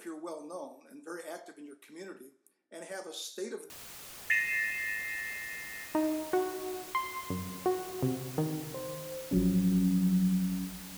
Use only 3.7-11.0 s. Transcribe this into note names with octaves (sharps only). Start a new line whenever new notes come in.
A6 A#6 C7 D#7 E7
D#4
F#4
C6
F#2
F#4
C3
D#3
C5
A1 F3 F#3 C#4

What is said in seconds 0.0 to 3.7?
you're well known and very active in your community and have a state of